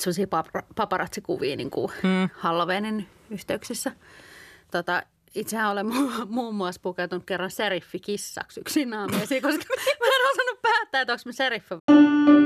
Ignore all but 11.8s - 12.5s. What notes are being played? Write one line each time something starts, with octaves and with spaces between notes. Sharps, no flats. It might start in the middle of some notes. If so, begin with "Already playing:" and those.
D4
D4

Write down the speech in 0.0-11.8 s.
sellaisia pap- paparatsikuvia niin kuin mm. Halloweenin yhteyksissä. Tota, Itsehän olen mu- muun muassa pukeutunut kerran seriffikissaksi yksin naamiesi, koska mä en osannut päättää, että onko mä seriffi